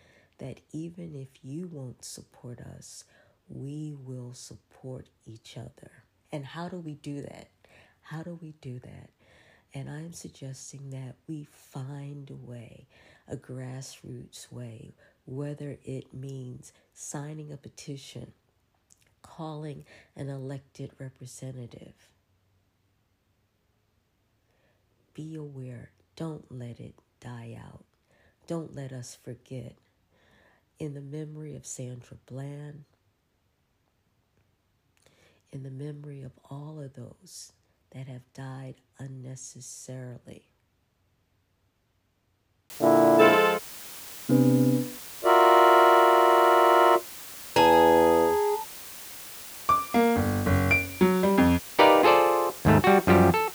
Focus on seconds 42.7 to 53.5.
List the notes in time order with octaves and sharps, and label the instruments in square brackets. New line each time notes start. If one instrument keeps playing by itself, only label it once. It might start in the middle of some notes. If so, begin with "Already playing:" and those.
[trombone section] A#2 D3 E4
[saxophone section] F3 G#3 A4
[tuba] C3 [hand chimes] B3 D4 B4
[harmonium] F4 F#4 A#4 D5 E5
[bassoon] E2 [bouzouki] G#4 [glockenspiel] A5 A#5
[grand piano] D6
A#3
G1
F#1
D7
F#3
G3
F2
[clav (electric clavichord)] D#4 G4 A#4 B4 D5 F5
F4 G#4 A4 C5 D5
D#2 G#2 A3
G3 F#4
F#2 F3 G3 G4
A4